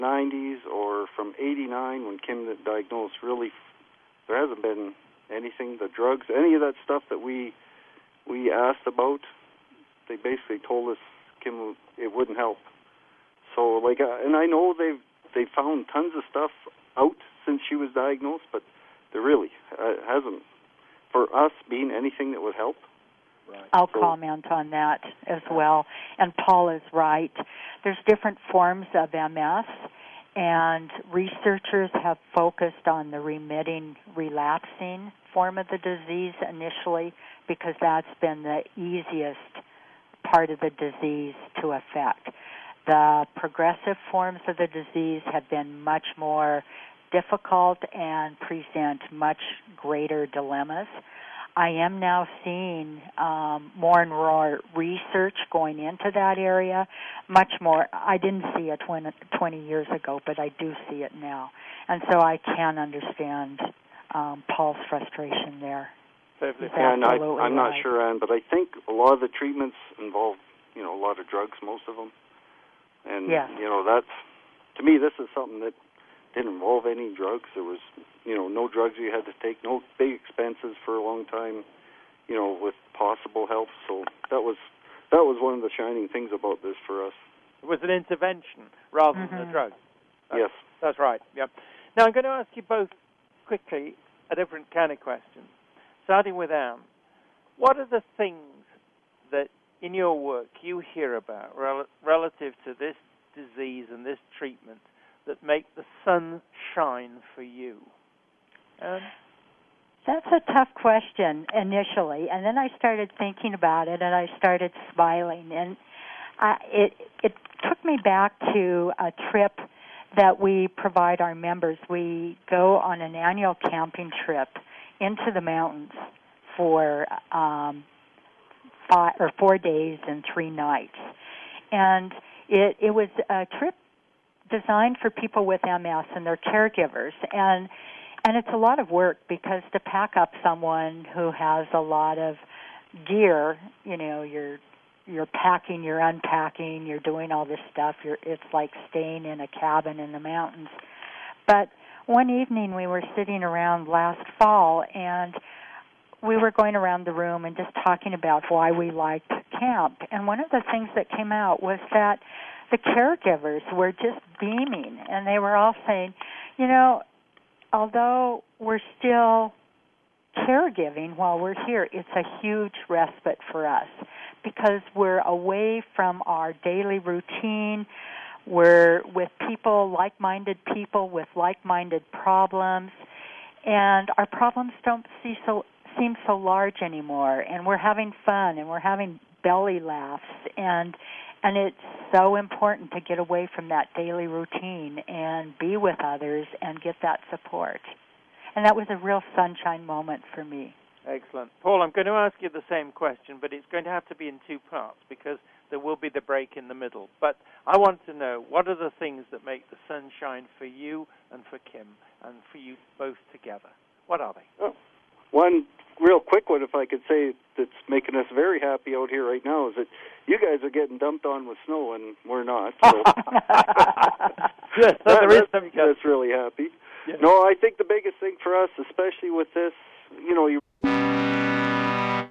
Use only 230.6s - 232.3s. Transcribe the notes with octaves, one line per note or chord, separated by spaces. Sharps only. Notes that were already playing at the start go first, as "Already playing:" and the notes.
B2 G3 B3 C#4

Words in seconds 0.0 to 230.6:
90s or from '89 when Kim was diagnosed, really, there hasn't been anything. The drugs, any of that stuff that we we asked about, they basically told us Kim it wouldn't help. So like, uh, and I know they've they found tons of stuff out since she was diagnosed, but there really uh, hasn't for us been anything that would help. I'll So- comment on that as well. And Paul is right. There's different forms of MS, and researchers have focused on the remitting, relapsing form of the disease initially because that's been the easiest part of the disease to affect. The progressive forms of the disease have been much more difficult and present much greater dilemmas. I am now seeing um, more and more research going into that area. Much more. I didn't see it 20, 20 years ago, but I do see it now, and so I can understand um, Paul's frustration there. And I, I'm not right. sure, Ann, but I think a lot of the treatments involve, you know, a lot of drugs, most of them. And Yes. you know, that's to me, this is something that didn't involve any drugs. There was, you know, no drugs you had to take, no big expenses for a long time, you know, with possible help. So that was that was one of the shining things about this for us. It was an intervention rather Mm-hmm. than a drug. That's, Yes. That's right. Yep. Now I'm going to ask you both quickly a different kind of question. Starting with Ann, what are the things that in your work you hear about rel- relative to this disease and this treatment that make the sun shine for you? Ann? That's a tough question initially, and then I started thinking about it, and I started smiling, and I, it it took me back to a trip that we provide our members. We go on an annual camping trip into the mountains for um, five or four days and three nights, and it it was a trip designed for people with MS and their caregivers, and and it's a lot of work because to pack up someone who has a lot of gear, you know, you're you're packing, you're unpacking, you're doing all this stuff. You're it's like staying in a cabin in the mountains. But one evening we were sitting around last fall and we were going around the room and just talking about why we liked camp. And one of the things that came out was that the caregivers were just beaming and they were all saying, you know, although we're still caregiving while we're here, it's a huge respite for us because we're away from our daily routine. We're with people, like minded people with like minded problems, and our problems don't see so, seem so large anymore. And we're having fun and we're having belly laughs and and it's so important to get away from that daily routine and be with others and get that support. And that was a real sunshine moment for me. Excellent. Paul, I'm going to ask you the same question, but it's going to have to be in two parts because there will be the break in the middle. But I want to know what are the things that make the sunshine for you and for Kim and for you both together? What are they? Oh, one real quick one, if I could say, that's making us very happy out here right now is that you guys are getting dumped on with snow and we're not. So yes, so that- some that's really happy. Yes. No, I think the biggest thing for us, especially with this, you know, you